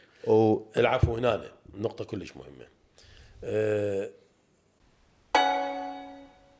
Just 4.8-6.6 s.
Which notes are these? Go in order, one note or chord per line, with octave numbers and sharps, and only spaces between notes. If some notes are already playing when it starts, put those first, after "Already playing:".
C#4 F#5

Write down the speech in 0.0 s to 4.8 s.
و العفو هنا نقطة كلش مهمة. آه،